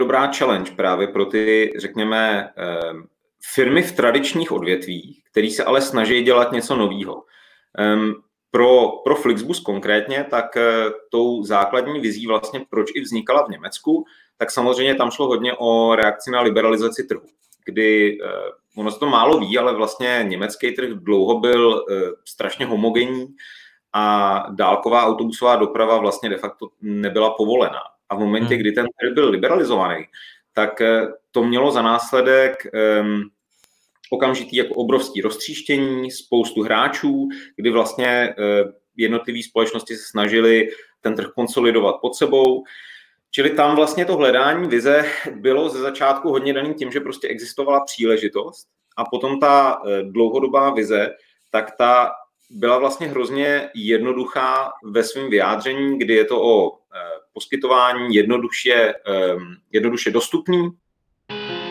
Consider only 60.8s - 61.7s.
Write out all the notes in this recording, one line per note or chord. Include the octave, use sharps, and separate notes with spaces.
C2 G#3 B4
F3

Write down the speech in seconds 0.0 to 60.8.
dobrá challenge právě pro ty, řekněme, ehm, firmy v tradičních odvětvích, které se ale snaží dělat něco nového. Ehm, pro, pro Flixbus konkrétně, tak eh, tou základní vizí vlastně, proč i vznikala v Německu, tak samozřejmě tam šlo hodně o reakci na liberalizaci trhu, kdy eh, ono se to málo ví, ale vlastně německý trh dlouho byl eh, strašně homogenní a dálková autobusová doprava vlastně de facto nebyla povolená. A v momentě, hmm. kdy ten trh byl liberalizovaný, tak eh, to mělo za následek um, okamžitý jako obrovský roztříštění, spoustu hráčů, kdy vlastně uh, jednotlivé společnosti se snažily ten trh konsolidovat pod sebou. Čili tam vlastně to hledání vize bylo ze začátku hodně daným tím, že prostě existovala příležitost a potom ta eh, dlouhodobá vize, tak ta byla vlastně hrozně jednoduchá ve svém vyjádření, kdy je to o poskytování jednoduše, ehm, jednoduše dostupný,